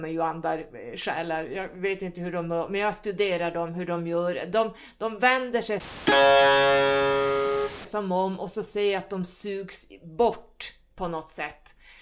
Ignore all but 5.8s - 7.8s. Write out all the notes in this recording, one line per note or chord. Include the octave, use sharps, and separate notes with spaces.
G#4 C#5